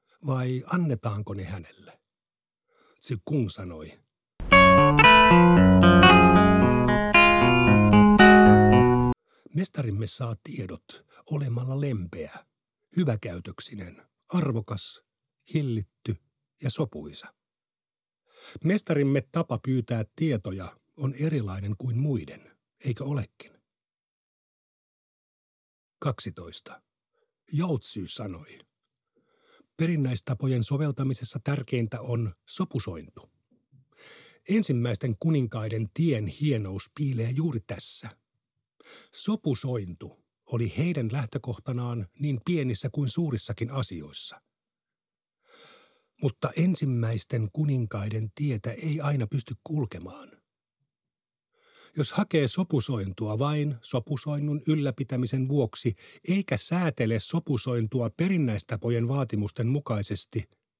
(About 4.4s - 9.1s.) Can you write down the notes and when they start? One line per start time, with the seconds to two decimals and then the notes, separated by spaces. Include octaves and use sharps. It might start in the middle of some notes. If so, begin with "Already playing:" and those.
4.52 F#2 C#5
4.78 D3
4.99 A4
5.04 A3 B4
5.31 F3
5.57 F#2
5.83 F3
6.03 F#4
6.09 F#2 G#4
6.36 G#3
6.62 B2
6.88 G#3
7.14 G#3 F4
7.41 B2
7.67 G#2
7.93 G#3
8.19 G#3 F#4
8.46 G#2
8.73 B2